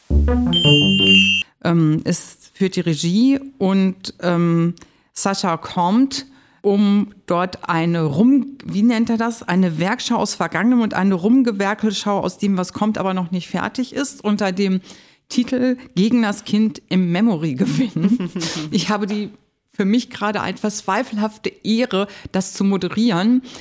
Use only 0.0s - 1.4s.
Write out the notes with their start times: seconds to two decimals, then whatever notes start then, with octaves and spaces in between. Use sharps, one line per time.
0.10 D2
0.28 B3
0.46 F3
0.53 G7
0.64 D3 F7
0.81 G2
0.99 G2 G7
1.07 F7
1.15 E7
1.22 F7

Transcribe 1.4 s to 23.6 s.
ähm, ist, führt die Regie und ähm, Sascha kommt, um dort eine Rum, wie nennt er das? Eine Werkschau aus Vergangenem und eine Rumgewerkelschau aus dem, was kommt, aber noch nicht fertig ist, unter dem Titel Gegen das Kind im Memory gewinnen. Ich habe die für mich gerade etwas zweifelhafte Ehre, das zu moderieren.